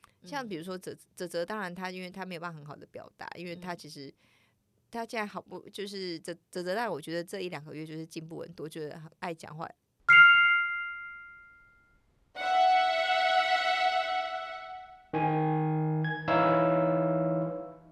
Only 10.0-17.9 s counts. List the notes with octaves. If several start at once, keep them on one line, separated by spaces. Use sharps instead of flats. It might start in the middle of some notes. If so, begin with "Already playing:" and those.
F6 C7 C#7 F7
E5 F#5
D#3 G#5
G#6
E3 D#4 E4 C#5 F5 E6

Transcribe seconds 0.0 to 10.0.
像比如说泽泽泽，当然他因为他没有办法很好的表达，因为他其实他现在好不就是泽泽泽，但我觉得这一两个月就是进步很多，就是很爱讲话。